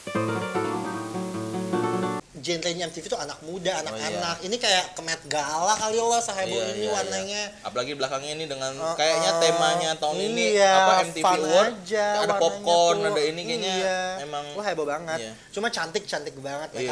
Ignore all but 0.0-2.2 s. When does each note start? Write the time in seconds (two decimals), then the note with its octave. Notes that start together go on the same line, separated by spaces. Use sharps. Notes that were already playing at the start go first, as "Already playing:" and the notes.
0.07 D5
0.15 A2 C5 D#5
0.28 A#4 D5
0.35 F#3
0.41 A#4 D5
0.54 A2 F#4 A4
0.64 A#3 D4
0.74 F#3
0.84 D#4 G4
0.94 A2
1.14 F#3
1.34 A2
1.54 F#3
1.73 A#2 D4 F#4
1.83 F#4 A4
1.93 F#3
2.02 D4 F#4